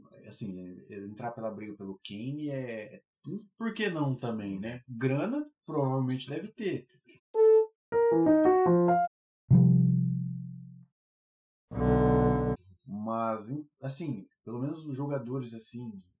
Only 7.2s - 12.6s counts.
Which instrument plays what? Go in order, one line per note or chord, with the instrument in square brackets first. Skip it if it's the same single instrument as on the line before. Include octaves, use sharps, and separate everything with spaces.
[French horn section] A4
[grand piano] A#4
E3
D#4
F#4
F3
F5
[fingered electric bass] C3 F3 G3
[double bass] B1 D3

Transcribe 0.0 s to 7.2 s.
assim, entrar pela briga pelo Kane é. Por que não também, né? Grana provavelmente deve ter.